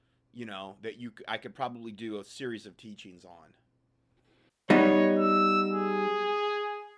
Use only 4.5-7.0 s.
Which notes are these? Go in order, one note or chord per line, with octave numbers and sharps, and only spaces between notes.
G3 B3 D#4 C#5
E6
G#4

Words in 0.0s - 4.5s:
You know that you I could probably do a series of teachings on.